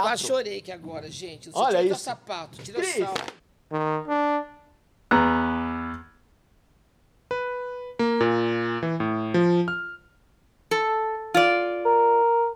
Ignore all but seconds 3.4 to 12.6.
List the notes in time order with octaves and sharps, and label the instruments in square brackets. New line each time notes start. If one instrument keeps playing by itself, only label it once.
[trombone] D#3
D4
[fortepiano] E2 B3 A#5 F#6
[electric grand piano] B4
A#3
A#2
E3
A2
F3
F6
[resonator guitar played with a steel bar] A4
F4 D5
[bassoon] A#4